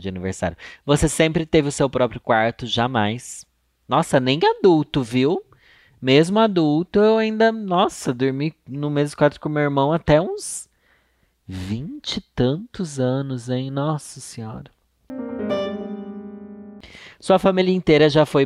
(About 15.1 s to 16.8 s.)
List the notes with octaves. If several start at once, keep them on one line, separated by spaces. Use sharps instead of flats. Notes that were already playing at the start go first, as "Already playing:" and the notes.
Already playing: C4 D4
A#3
C4
G#3
G3 D5
G#3
G#3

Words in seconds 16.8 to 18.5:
Sua família inteira já foi